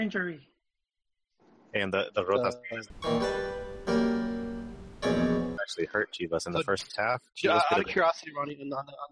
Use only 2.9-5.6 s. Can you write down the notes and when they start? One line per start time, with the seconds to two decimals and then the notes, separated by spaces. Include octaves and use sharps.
3.02 A#2 D#3 E3 C#6
3.21 G3 B4 A5
3.87 F#2 G3 A#3 A#4
5.03 A#1 E2 B2 C#4 C#5 D5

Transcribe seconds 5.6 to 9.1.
actually hurt Chivas in the Uh, first half. Yeah, Chivas out of curiosity, Ronnie, on the, on